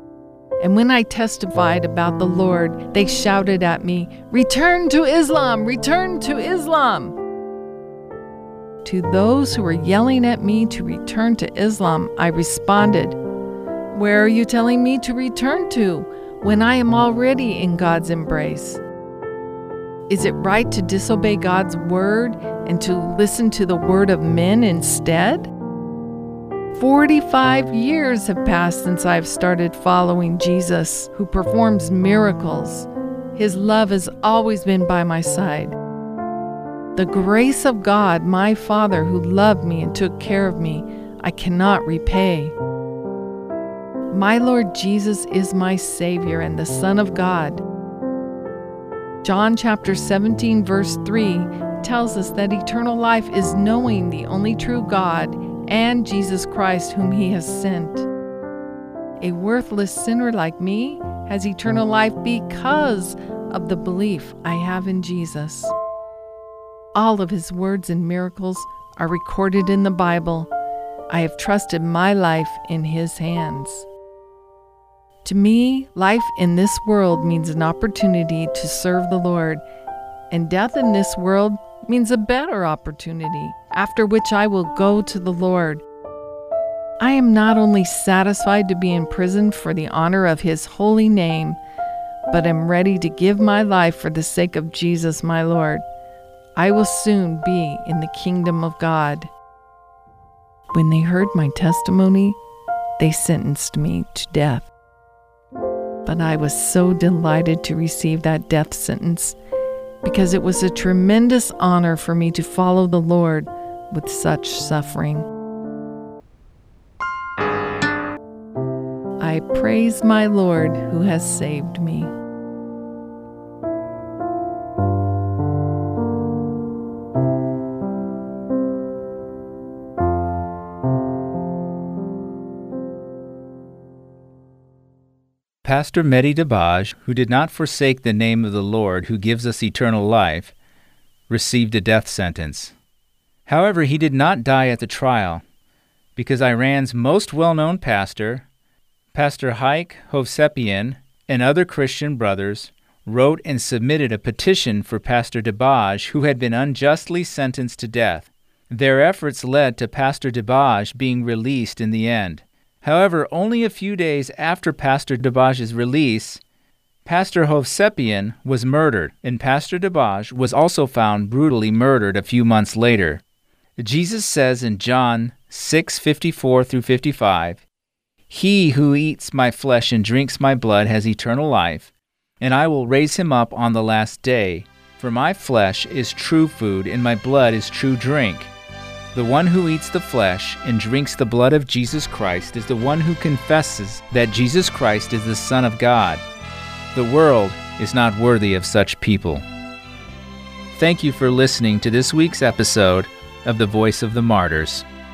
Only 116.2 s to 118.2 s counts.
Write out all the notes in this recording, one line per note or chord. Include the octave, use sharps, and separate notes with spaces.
C6 F6
G#1 G2 G#4
D4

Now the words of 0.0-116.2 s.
And when I testified about the Lord, they shouted at me, Return to Islam! Return to Islam! To those who were yelling at me to return to Islam, I responded, Where are you telling me to return to when I am already in God's embrace? Is it right to disobey God's word and to listen to the word of men instead? 45 years have passed since I've started following Jesus, who performs miracles. His love has always been by my side. The grace of God, my Father, who loved me and took care of me, I cannot repay. My Lord Jesus is my Savior and the Son of God. John chapter 17, verse 3 tells us that eternal life is knowing the only true God and Jesus Christ, whom He has sent. A worthless sinner like me has eternal life because of the belief I have in Jesus. All of His words and miracles are recorded in the Bible. I have trusted my life in His hands. To me, life in this world means an opportunity to serve the Lord, and death in this world means a better opportunity, after which I will go to the Lord. I am not only satisfied to be in prison for the honor of His holy name, but am ready to give my life for the sake of Jesus, my Lord. I will soon be in the kingdom of God. When they heard my testimony, they sentenced me to death. But I was so delighted to receive that death sentence because it was a tremendous honor for me to follow the Lord with such suffering.